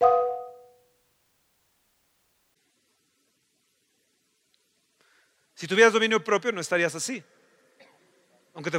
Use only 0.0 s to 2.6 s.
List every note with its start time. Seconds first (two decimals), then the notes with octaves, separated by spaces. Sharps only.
0.01 B4 F5 F#5 D#6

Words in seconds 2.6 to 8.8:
Si tuvieras dominio propio no estarías así, aunque te